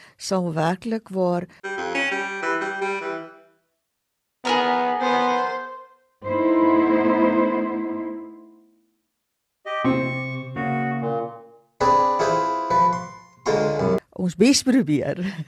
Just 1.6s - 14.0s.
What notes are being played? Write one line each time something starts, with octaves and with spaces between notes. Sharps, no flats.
G3
F2
C#4
G3
E3
G3
G3
E3
B3 G#4 A#4 A#5
B3 C5
A3 B3 D#4 E4 C5
G4 D#5
C3 C4 C#6
C#3 A#3 F#4
A#2
C4 D4 G#4 B4 D5
E4 F4 G#4 B4 C5
F3 B4
C6
C#2 D3 G#3 F4 A#5 C6
C2 F#2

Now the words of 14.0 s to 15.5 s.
ons bes probeer